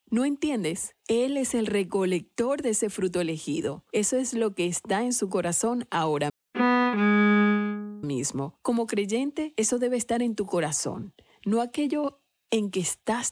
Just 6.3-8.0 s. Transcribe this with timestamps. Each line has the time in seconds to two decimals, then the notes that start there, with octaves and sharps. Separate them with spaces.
6.56 B3
6.96 G#3